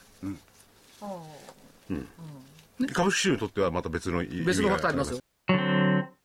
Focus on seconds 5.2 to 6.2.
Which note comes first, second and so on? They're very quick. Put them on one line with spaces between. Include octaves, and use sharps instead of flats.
F#3 D3 C4